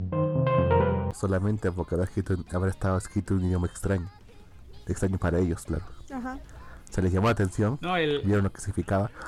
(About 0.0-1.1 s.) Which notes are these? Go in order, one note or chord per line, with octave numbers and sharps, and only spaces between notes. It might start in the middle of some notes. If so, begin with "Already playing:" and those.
Already playing: F#2
D#3 C5
C3
C5
F2
A#4
G3 B4